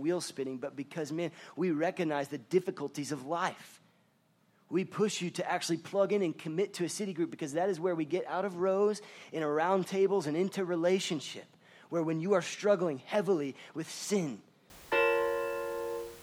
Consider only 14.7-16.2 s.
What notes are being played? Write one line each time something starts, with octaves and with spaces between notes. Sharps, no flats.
F4 A#4 C#5 A5 B5 A6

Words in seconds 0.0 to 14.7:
wheels spinning, but because, man, we recognize the difficulties of life we push you to actually plug in and commit to a city group because that is where we get out of rows and around tables and into relationship. Where when you are struggling heavily with sin